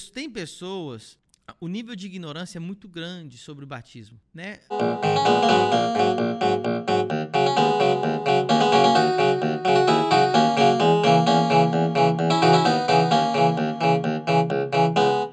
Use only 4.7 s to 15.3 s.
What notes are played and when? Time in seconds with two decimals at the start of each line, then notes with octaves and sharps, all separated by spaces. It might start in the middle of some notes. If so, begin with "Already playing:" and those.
Already playing: G#3 B3
4.80 A#1
5.03 G#2 D#3
5.16 C#4
5.25 A#1 G#3 B3
5.43 A#3
5.49 G#2 F#3 G#3 B3
5.72 A#1 A#3
5.95 G#2 F#3
6.18 A#1
6.41 G#2 F#3
6.65 A#1
6.88 G#2 F#3
7.10 D#2
7.34 C#3 F#3
7.46 C#4
7.57 D#2 G#3 B3
7.80 C#3 F#3
8.03 D#2
8.26 C#3 F#3
8.49 D#2 A#3 C#4
8.61 G#3 B3
8.72 C#3 F#3 A#3 C#4
8.84 A#3 C#4
8.95 D#2 D#4 F#4
9.18 C#3 F#3
9.42 D#2
9.65 C#3 F#3
9.76 F#4
9.88 D#2 E4 G#4
10.11 C#3 F#3 D#4 F#4
10.34 D#2 A#3 C#4
10.57 C#3 F#3 A#3
10.80 E2 G#3
11.04 C#3 E3 A#3
11.27 E2 A#3 C#4
11.50 C#3 E3
11.73 E2
11.95 C#3 E3
12.19 E2
12.30 C#4 E4
12.42 C#3 E3 D#4 F#4
12.53 C#4 E4
12.65 D#2 B3 D#4
12.88 C#3 E3 B3 D#4
13.11 D#2 A#3 C#4
13.35 C#3 E3
13.58 D#2
13.81 C#3 E3
14.04 D#2
14.27 C#3 E3
14.50 C#2
14.73 C#3 E3
14.96 C#2 G#3 B3